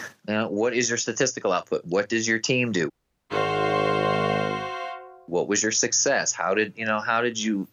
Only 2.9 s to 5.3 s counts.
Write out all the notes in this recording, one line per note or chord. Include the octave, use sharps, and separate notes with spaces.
G#1 F#4 C5 F5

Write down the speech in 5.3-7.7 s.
What was your success? How did you know? How did you?